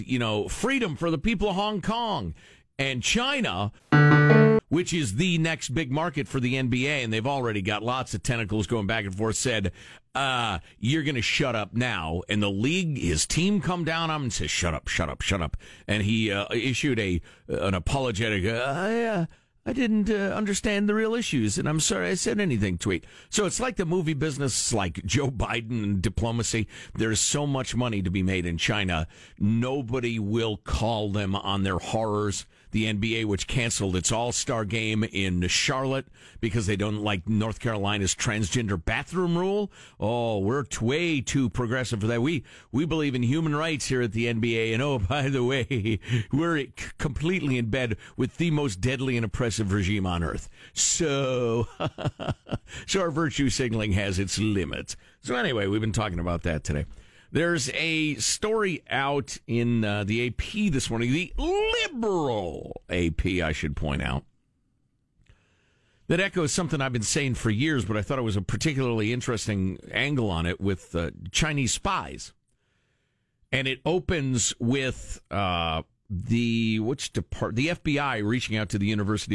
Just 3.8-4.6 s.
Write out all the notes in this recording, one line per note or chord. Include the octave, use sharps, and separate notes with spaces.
D3
D3
A3